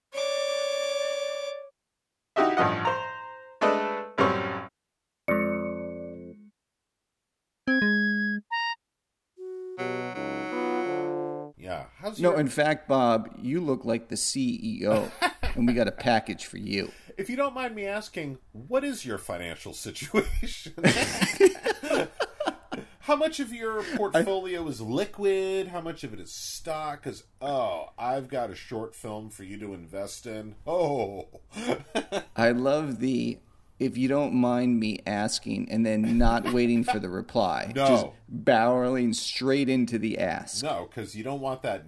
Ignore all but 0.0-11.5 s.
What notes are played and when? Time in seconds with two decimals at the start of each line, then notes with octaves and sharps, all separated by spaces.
0.14 C#5 D5 D6
2.36 D#4 E4 F#4 G4 D#5 E5
2.57 A1 G2 F3 D#5 F#5
2.85 C5 A#5
3.61 G#3 A3 D4 A4 B4 D#5
4.18 A1 F#2 G3 C4 C#4 C#6
5.28 F2 G#3 D5 C#7
7.68 C4 G#6
7.82 G#3
8.51 A#5
9.38 F#4
9.78 B2 F#3 G4
10.15 C#2 F#3 D#4
10.52 B3 F4
10.86 D3 C5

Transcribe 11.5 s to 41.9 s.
Yeah. How's No, your, in fact, Bob, you look like the CEO, and we got a package for you. if you don't mind me asking, what is your financial situation? How much of your portfolio is liquid? How much of it is stock? Because oh, I've got a short film for you to invest in. Oh, I love the if you don't mind me asking, and then not waiting for the reply, No. just barreling straight into the ask. no, because you don't want that.